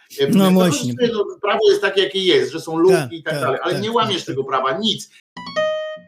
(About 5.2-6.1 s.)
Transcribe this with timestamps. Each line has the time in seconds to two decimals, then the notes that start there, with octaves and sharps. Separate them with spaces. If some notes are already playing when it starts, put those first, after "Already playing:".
5.37 B5
5.47 C#6
5.56 D#5